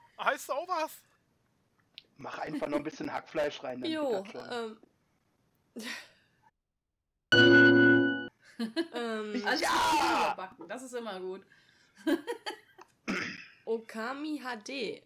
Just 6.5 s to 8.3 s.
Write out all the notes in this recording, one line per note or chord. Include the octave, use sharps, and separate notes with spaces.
A#2 B3 C#4 F#6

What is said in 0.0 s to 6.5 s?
heißt auch was? Mach einfach noch ein bisschen Hackfleisch rein. dann Jo, das ähm.